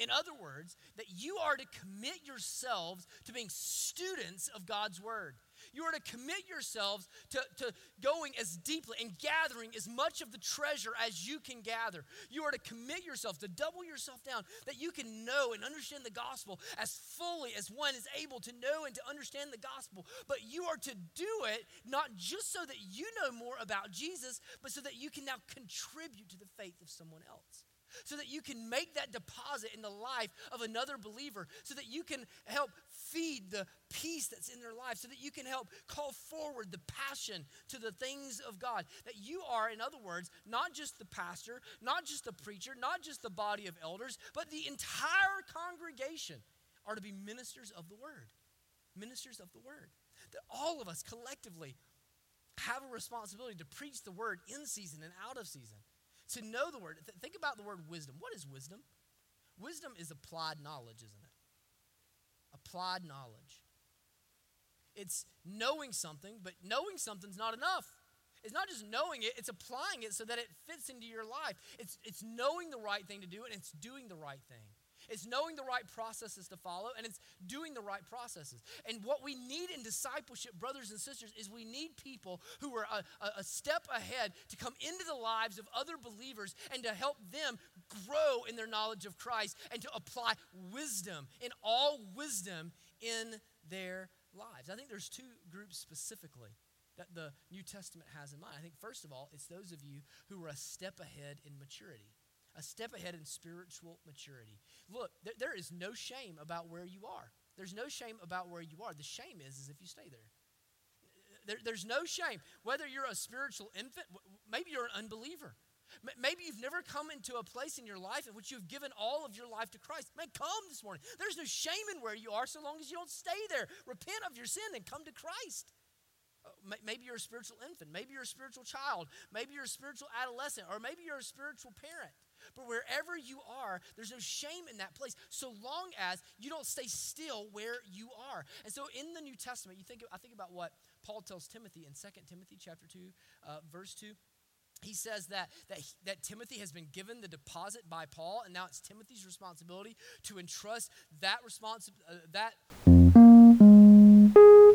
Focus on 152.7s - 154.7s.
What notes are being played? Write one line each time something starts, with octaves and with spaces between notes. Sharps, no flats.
F2
A#3
G#3
G#4